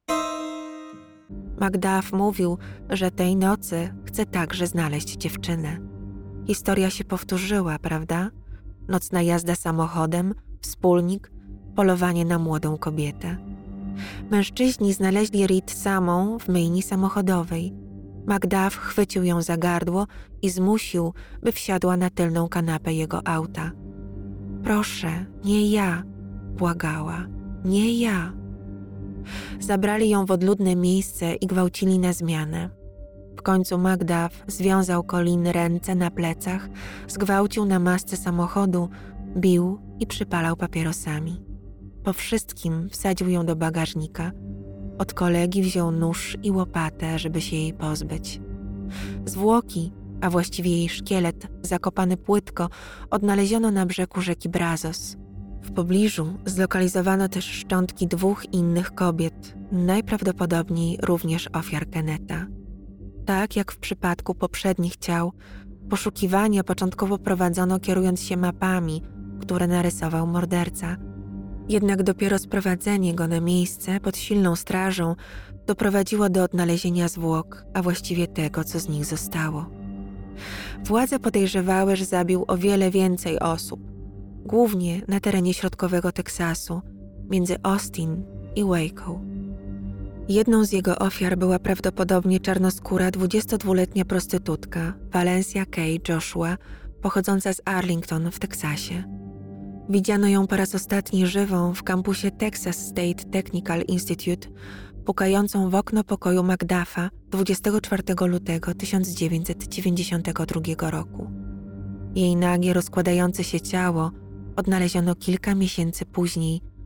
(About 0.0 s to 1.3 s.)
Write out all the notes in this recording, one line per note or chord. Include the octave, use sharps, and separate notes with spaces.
D#4 C5 E5